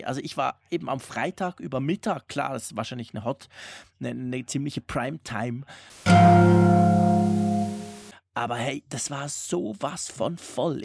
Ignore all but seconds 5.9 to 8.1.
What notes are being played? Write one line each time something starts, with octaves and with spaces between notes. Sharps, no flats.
G#2 F3 F4